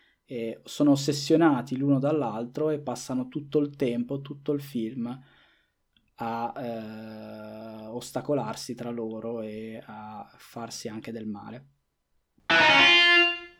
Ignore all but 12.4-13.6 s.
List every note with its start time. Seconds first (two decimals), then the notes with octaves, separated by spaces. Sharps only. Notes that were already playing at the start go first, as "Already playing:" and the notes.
12.51 E3
12.60 D#4
12.70 C#4
12.79 F4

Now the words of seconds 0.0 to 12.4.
eh, sono ossessionati l'uno dall'altro e passano tutto il tempo, tutto il film a eh, ostacolarsi tra loro e a farsi anche del male.